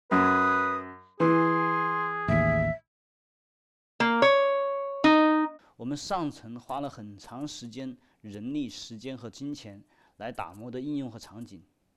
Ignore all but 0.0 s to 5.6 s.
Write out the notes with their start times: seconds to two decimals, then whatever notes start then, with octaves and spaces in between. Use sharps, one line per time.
0.11 F#2 B4 D#6
1.20 E3 G#4 C6
2.28 A1 D#2 E5
4.00 A#3
4.22 C#5
5.04 D#4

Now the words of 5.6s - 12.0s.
我们上层花了很长时间、人力、时间和金钱来打磨的应用和场景，